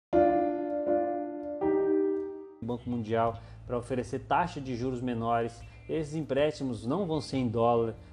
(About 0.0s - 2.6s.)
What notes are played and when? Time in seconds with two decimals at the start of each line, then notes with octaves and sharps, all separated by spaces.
0.13 D4 F4
0.87 D4 F4
1.61 D#4 G4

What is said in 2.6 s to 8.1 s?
Banco Mundial, para oferecer taxa de juros menores. Esses empréstimos não vão ser em dólar.